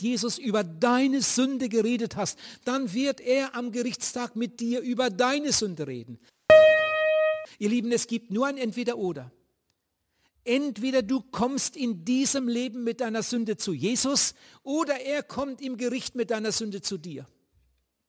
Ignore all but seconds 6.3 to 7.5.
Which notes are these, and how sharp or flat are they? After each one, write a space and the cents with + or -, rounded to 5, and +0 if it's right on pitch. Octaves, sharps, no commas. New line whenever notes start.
D#5 +5